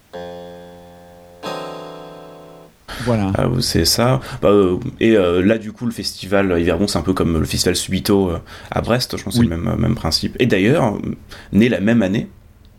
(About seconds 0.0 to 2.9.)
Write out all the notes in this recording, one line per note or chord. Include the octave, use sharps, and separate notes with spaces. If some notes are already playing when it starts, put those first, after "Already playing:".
F2
D3 E3 F#3 C4 D#5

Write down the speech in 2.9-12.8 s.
Voilà. Euh, c'est ça. Bah, et là, du coup, le festival Yverdon, c'est un peu comme le festival Subito à Brest, je pense oui. c'est le même, même principe. Et d'ailleurs, né la même année.